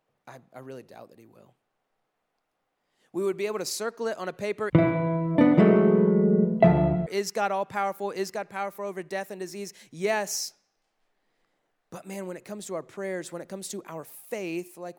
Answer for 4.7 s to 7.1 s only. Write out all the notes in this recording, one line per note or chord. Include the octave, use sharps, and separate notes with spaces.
E3 E4
B3 D4
E3 F#3 G#3 A3
D2 F3 E5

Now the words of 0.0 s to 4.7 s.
I, I really doubt that he will. We would be able to circle it on a paper.